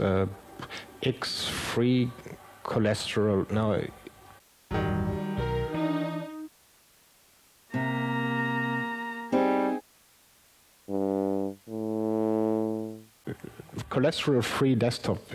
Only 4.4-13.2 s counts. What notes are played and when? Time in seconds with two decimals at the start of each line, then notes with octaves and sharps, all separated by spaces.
4.71 D1 G1 E2 D#3 F#3 G3
5.37 B1 A#4
5.74 E3 D4 D#4
7.74 C3 A#3 A#5
9.32 G3 C4 D#4 G4 G#4
10.90 G2
11.70 A2